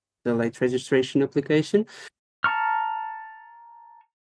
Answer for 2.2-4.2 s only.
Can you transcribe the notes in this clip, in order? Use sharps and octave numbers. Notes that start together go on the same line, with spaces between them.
A5 A#5 C#6 F6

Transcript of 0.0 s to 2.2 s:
the late registration application.